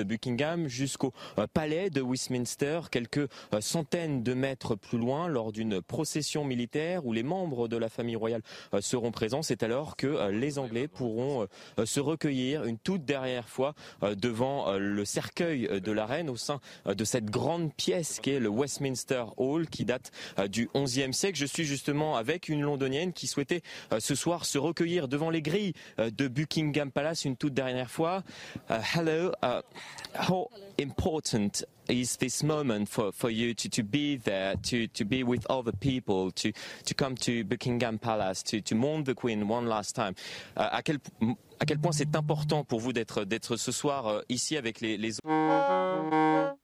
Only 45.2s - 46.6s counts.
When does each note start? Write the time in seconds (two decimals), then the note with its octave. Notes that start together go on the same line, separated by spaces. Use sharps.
45.27 D#3
45.49 C#4
45.68 F#3
45.90 D#3
46.10 D#3
46.31 C#4